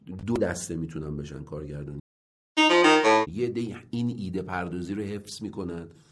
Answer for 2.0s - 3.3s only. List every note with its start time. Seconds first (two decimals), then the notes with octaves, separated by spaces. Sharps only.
2.57 D#4
2.69 F3
2.84 D#3
3.04 A2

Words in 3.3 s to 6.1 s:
یه ده این ایده پردازی رو حفظ می‌کنن